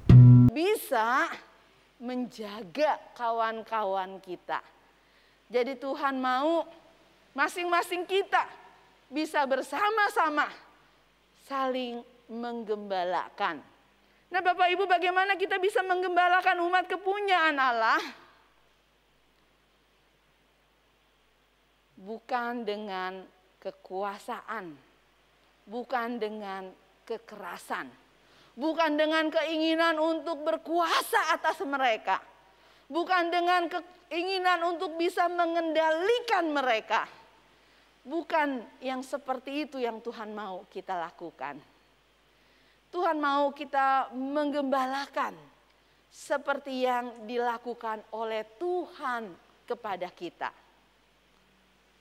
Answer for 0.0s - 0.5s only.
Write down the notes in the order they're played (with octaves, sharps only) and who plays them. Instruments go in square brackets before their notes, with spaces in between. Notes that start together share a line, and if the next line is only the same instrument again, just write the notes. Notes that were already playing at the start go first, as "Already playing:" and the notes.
[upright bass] B2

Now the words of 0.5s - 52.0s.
bisa menjaga kawan-kawan kita. Jadi Tuhan mau masing-masing kita bisa bersama-sama saling menggembalakan. Nah Bapak Ibu bagaimana kita bisa menggembalakan umat kepunyaan Allah? Bukan dengan kekuasaan, bukan dengan kekerasan, bukan dengan keinginan untuk berkuasa atas mereka, bukan dengan keinginan untuk bisa mengendalikan mereka. Bukan yang seperti itu yang Tuhan mau kita lakukan. Tuhan mau kita menggembalakan seperti yang dilakukan oleh Tuhan kepada kita.